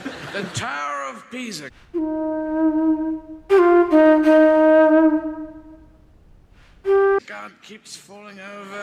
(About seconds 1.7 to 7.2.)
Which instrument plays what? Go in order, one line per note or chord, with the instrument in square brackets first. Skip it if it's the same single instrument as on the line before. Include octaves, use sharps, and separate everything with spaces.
[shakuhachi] F4
D#4
G4
F4
D#4
D#4
G4